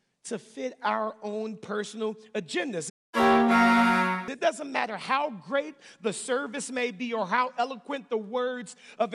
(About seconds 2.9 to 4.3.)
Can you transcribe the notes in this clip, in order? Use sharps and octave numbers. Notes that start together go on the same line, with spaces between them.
A#3 E4 G4 A#4 C#5
F#3 F5 A#5